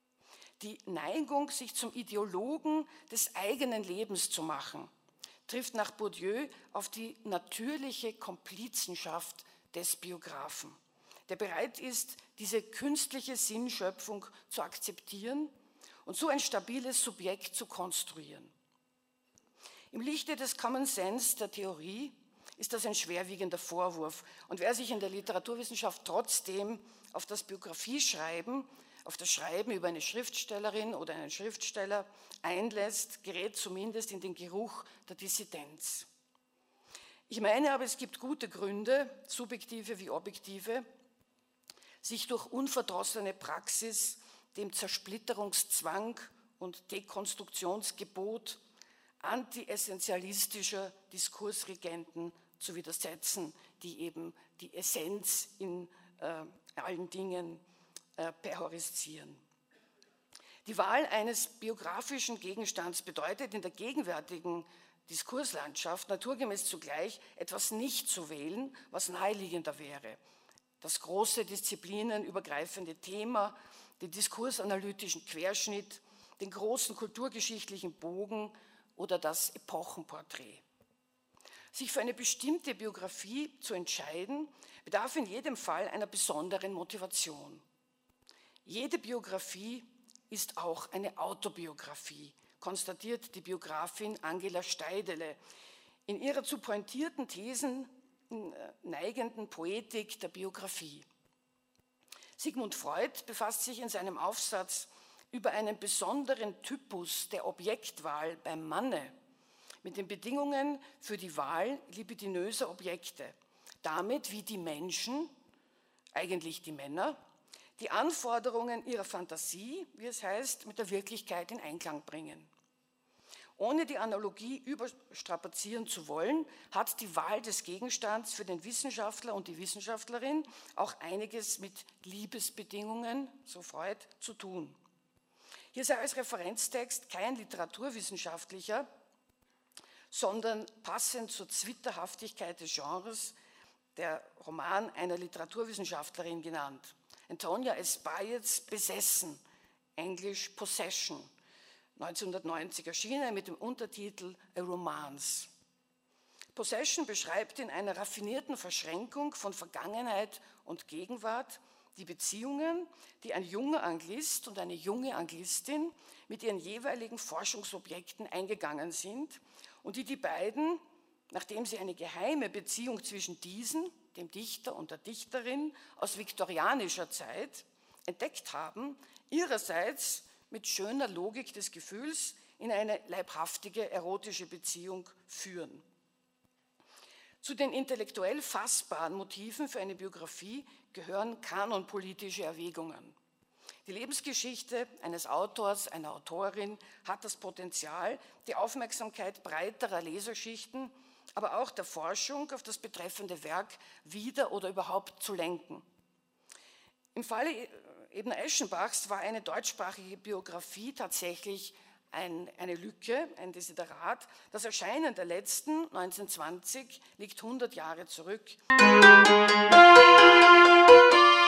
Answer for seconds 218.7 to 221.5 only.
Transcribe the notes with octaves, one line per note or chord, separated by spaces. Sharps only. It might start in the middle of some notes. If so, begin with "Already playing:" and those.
Already playing: C4
G#3 B4
G4
G#3 G#4
G#4
F4 F5
B4
G#4
G#4
F5
B4
F4 D5